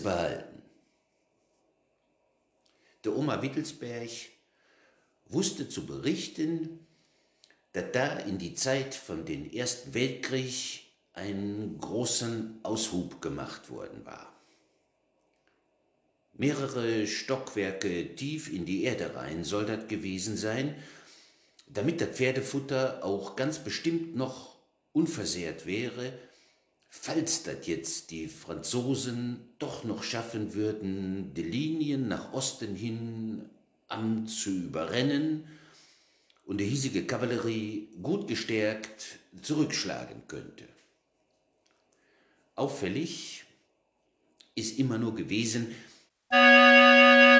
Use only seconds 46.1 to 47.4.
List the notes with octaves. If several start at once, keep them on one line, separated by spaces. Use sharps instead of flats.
B3 C#5